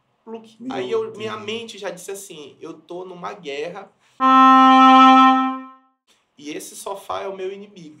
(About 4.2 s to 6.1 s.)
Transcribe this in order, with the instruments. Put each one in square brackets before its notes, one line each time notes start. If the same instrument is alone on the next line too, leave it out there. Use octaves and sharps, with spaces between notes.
[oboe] C4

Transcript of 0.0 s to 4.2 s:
pluk. Aí eu, minha mente já disse assim, eu tô numa guerra